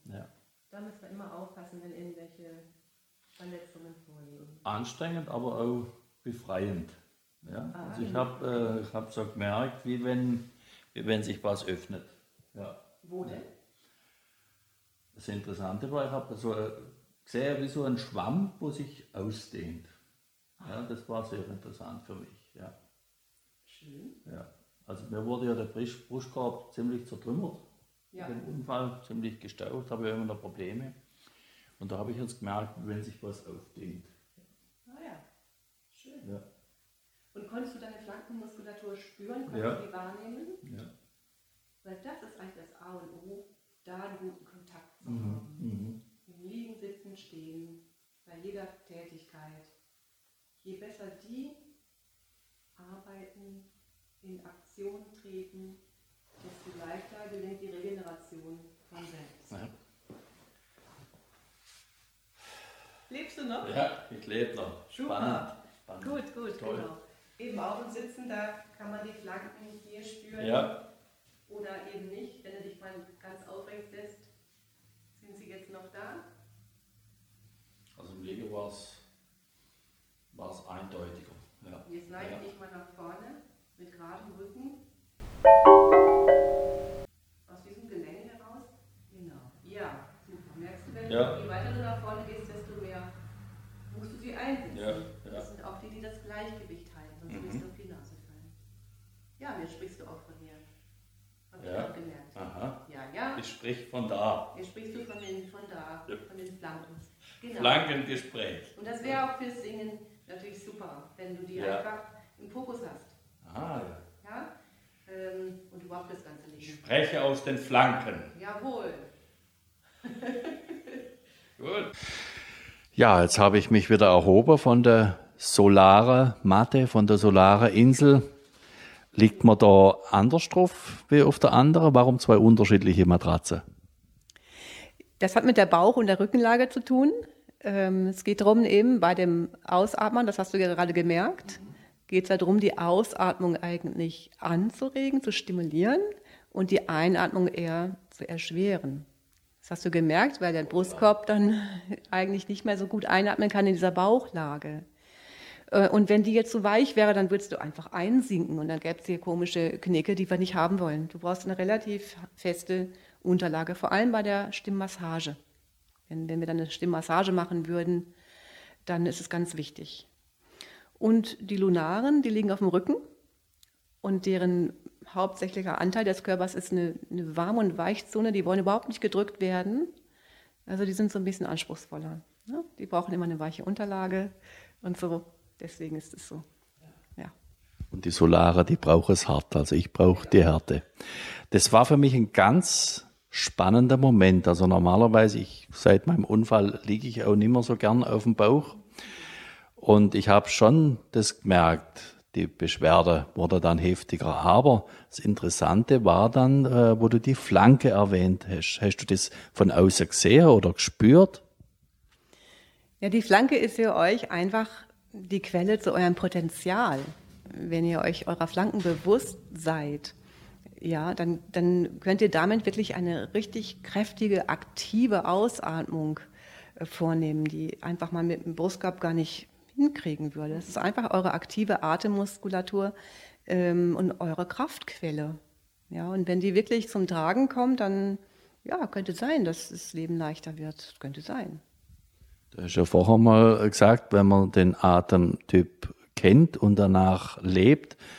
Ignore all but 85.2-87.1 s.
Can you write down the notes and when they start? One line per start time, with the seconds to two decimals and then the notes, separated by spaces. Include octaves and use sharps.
85.45 C#5 E5 A5
85.65 D#4 G4 C#5 G5 B5 C#6
85.91 F4 G4 A#4 C#5 F5 F#5
86.07 G#5
86.28 C#5 D5 F5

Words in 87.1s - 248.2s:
aus diesem Gelände heraus. Genau. Ja, super. Merkst du, wenn Ja. du, je weiter du nach vorne gehst, desto mehr musst du sie einsetzen. Ja. Das sind auch die, die das Gleichgewicht halten, sonst Mhm. wirst du auf die Nase fallen. Ja, jetzt sprichst du auch von hier. Hab ich Ja. auch gemerkt. Aha. Ja, ja. Ich sprich von da. Jetzt sprichst du von, den, von da, von den Flanken. Genau. Flankengespräch. Und das wäre auch fürs Singen natürlich super, wenn du die Ja. einfach im Fokus hast. Ah, ja. Ja? Ähm, und überhaupt das ganze Ich Leben. spreche aus den Flanken. Jawohl. Gut. Ja, jetzt habe ich mich wieder erhoben von der Solare Matte, von der Solare Insel. Liegt man da anders drauf wie auf der anderen? Warum zwei unterschiedliche Matratzen? Das hat mit der Bauch- und der Rückenlage zu tun. Ähm, es geht darum, eben bei dem Ausatmen, das hast du gerade gemerkt, geht es darum, die Ausatmung eigentlich anzuregen, zu stimulieren und die Einatmung eher zu erschweren. Das hast du gemerkt, weil der Brustkorb dann eigentlich nicht mehr so gut einatmen kann in dieser Bauchlage. Äh, Und wenn die jetzt zu weich wäre, dann würdest du einfach einsinken und dann gäbe es hier komische Knicke, die wir nicht haben wollen. Du brauchst eine relativ feste Unterlage, vor allem bei der Stimmmassage. Wenn, wenn wir dann eine Stimmmassage machen würden, dann ist es ganz wichtig. Und die Lunaren, die liegen auf dem Rücken und deren hauptsächlicher Anteil des Körpers ist eine, eine Warm- und Weichzone, die wollen überhaupt nicht gedrückt werden. Also die sind so ein bisschen anspruchsvoller. Ne? Die brauchen immer eine weiche Unterlage und so. Deswegen ist es so. Ja. Und die Solare, die braucht es hart. Also ich brauche die Härte. Das war für mich ein ganz spannender Moment. Also normalerweise, ich, seit meinem Unfall liege ich auch nicht mehr so gern auf dem Bauch. Und ich habe schon das gemerkt, die Beschwerde wurde dann heftiger. Aber das Interessante war dann, äh, wo du die Flanke erwähnt hast. Hast du das von außen gesehen oder gespürt? Ja, die Flanke ist für euch einfach die Quelle zu eurem Potenzial. Wenn ihr euch eurer Flanken bewusst seid, ja, dann, dann könnt ihr damit wirklich eine richtig kräftige, aktive Ausatmung äh, vornehmen, die einfach mal mit dem Brustkorb gar nicht hinkriegen würde. Das ist einfach eure aktive Atemmuskulatur ähm, und eure Kraftquelle. Ja, und wenn die wirklich zum Tragen kommt, dann ja, könnte sein, dass das Leben leichter wird. Könnte sein. Du hast ja vorher mal gesagt, wenn man den Atemtyp kennt und danach lebt,